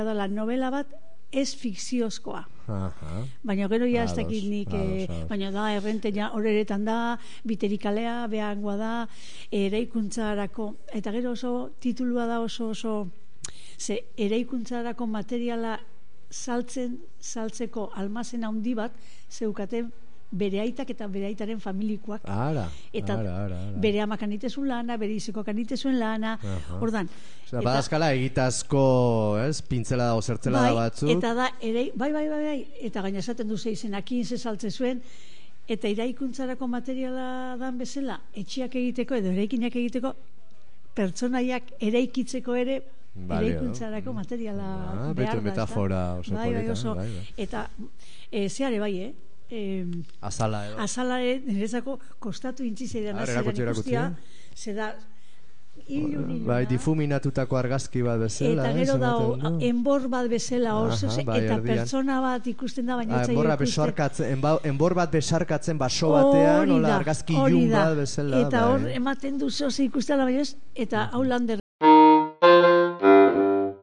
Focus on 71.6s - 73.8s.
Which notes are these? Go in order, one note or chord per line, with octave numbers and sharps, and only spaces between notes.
D#3
F3
F3
G2
F2
G2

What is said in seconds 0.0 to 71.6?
dela novela bat ez fikziozkoa Aha. baina gero ja ez dakit nik ados, eh, ados. baina da errente ja horeretan da biterikalea behangoa da eraikuntzarako eta gero oso titulua da oso oso ze eraikuntzarako materiala saltzen saltzeko almazen handi bat zeukaten bere aitak eta bere aitaren familikoak Ara, eta ara, ara, ara. bere amak anitezun lana, bere izeko anitezun lana, Aha. ordan. Osea, badazkala egitazko, ez, pintzela da, zertzela bai, da batzuk. Eta da, ere, bai, bai, bai, bai, eta gaina esaten du zeizenakin ze saltze zuen, eta iraikuntzarako materiala dan bezala, etxiak egiteko edo eraikinak egiteko, pertsonaiak eraikitzeko ere Balio. eraikuntzarako materiala Ah, behar da, metafora oso bai, bai, oso, bai, bai. eta e, zeare bai, eh? E, Azala edo. azalare niretzako kostatu intzi zeidan Ara, erakutsi, erakutsi. ze da ilun, iluna. Bai, difuminatutako argazki bat bezala, eta gero da ematen du. enbor bat bezala oso Aha, ze- bai, eta erdian. pertsona bat ikusten da baina Ah, ikusten. besarkatzen, enba, enbor bat besarkatzen baso batean, nola da, argazki ilun da. bat bezala. eta hor bai. ematen du zoze ikustela baina ez eta hau lander